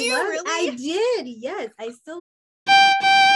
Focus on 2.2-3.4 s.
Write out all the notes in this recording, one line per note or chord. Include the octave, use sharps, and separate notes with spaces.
G5
G5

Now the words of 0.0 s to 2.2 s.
you love. Really? I did. Yes. I still